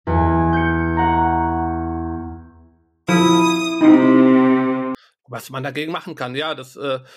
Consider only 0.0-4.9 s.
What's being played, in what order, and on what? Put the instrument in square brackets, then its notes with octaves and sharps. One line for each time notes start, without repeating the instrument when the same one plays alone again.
[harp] E2 G#5
G6 C#7
F#5 A#5 C#6
[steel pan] F3 [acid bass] E4 [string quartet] D#6
[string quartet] C3 [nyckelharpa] C4 G4 [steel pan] D#4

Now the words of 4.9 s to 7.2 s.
Was man dagegen machen kann, ja, das äh,